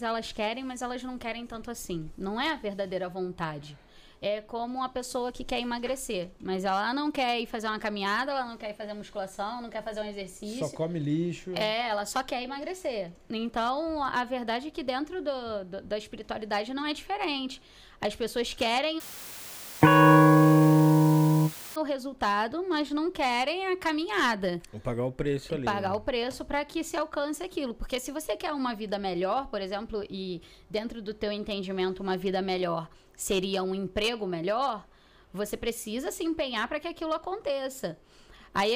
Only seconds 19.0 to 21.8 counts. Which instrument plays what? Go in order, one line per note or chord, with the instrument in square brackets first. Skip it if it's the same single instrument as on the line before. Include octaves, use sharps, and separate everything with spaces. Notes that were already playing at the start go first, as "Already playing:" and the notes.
[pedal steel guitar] D#3 B4 C#5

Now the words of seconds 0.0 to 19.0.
elas querem, mas elas não querem tanto assim. Não é a verdadeira vontade. É como uma pessoa que quer emagrecer, mas ela não quer ir fazer uma caminhada, ela não quer ir fazer musculação, não quer fazer um exercício. Só come lixo. É, ela só quer emagrecer. Então, a verdade é que dentro do- do- da espiritualidade não é diferente. As pessoas querem